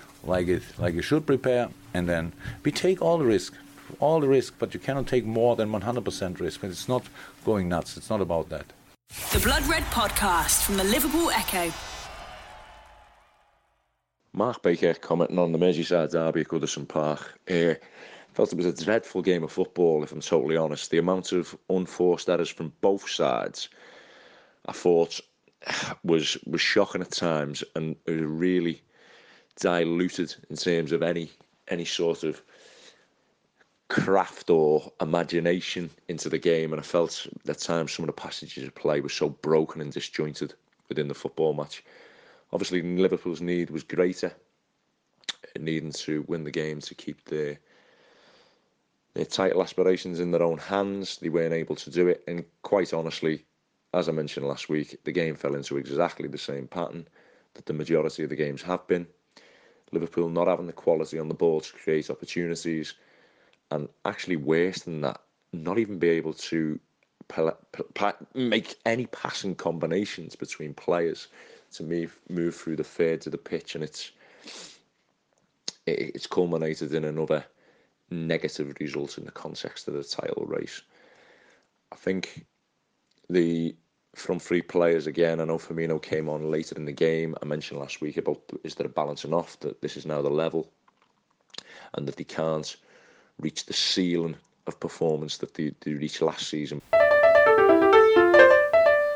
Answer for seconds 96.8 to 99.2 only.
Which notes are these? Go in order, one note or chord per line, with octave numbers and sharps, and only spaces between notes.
E5
D5
D5
E5
D5
A4
G4
E4
G4
A4
F4
D5
C5
D5
E5
D5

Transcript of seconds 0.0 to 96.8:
like it like you should prepare, and then we take all the risk, all the risk, but you cannot take more than 100% risk. And it's not going nuts. It's not about that. The Blood Red Podcast from the Liverpool Echo. Mark Baker commenting on the Merseyside derby at Goodison Park. Uh, felt it was a dreadful game of football, if I'm totally honest. The amount of unforced errors from both sides, I thought, was was shocking at times, and it was really diluted in terms of any any sort of craft or imagination into the game. And I felt at times some of the passages of play were so broken and disjointed within the football match. Obviously, Liverpool's need was greater, needing to win the game to keep their their title aspirations in their own hands. They weren't able to do it, and quite honestly, as I mentioned last week, the game fell into exactly the same pattern that the majority of the games have been. Liverpool not having the quality on the ball to create opportunities, and actually worse than that, not even be able to make any passing combinations between players to move move through the thirds of the pitch, and it's it, it's culminated in another negative result in the context of the title race. I think the from three players again. I know Firmino came on later in the game. I mentioned last week about is there a balancing off that this is now the level, and that they can't reach the ceiling of performance that they, they reached last season.